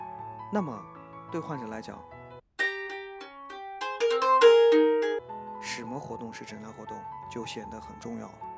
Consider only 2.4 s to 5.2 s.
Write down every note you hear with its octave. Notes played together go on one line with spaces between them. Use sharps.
G4 A#5
G4
C#4
G4
G#4 C5
A#4
C4
C5
G#4 A#4
D#4
G#4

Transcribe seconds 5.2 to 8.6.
什么活动是诊疗活动就显得很重要了。